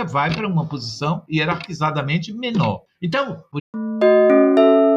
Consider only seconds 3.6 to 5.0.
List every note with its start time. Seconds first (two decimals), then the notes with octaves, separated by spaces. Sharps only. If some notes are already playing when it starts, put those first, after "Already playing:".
3.74 A3
4.01 F#4 D#5
4.30 C#4
4.57 A4 E5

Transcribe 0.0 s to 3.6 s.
vai para uma posição hierarquizadamente menor. Então, por